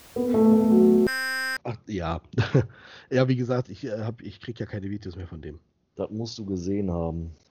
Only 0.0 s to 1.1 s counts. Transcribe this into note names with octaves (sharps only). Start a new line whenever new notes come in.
B3
A3
A3
F#3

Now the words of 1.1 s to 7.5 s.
Ach, ja. ja, wie gesagt, ich, äh, hab, ich krieg ja keine Videos mehr von dem. Das musst du gesehen haben.